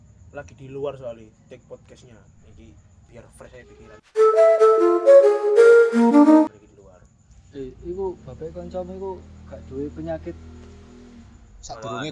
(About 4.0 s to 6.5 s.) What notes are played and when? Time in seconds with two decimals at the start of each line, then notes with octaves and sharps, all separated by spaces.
4.17 A4
4.35 E5
4.59 A4
4.79 F4
5.05 C#5
5.22 G#4
5.56 A#4
5.94 A#3
6.12 D4
6.26 D#4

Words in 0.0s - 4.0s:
lagi di luar soalnya take podcastnya. Ini biar fresh aja pikiran